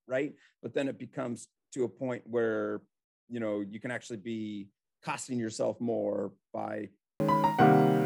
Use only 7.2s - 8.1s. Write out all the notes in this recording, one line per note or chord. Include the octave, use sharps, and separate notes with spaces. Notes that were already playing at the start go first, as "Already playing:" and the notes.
Already playing: D#3 G#3 C#4
B5
A#5
C3 D#3 G3 A#3 F#5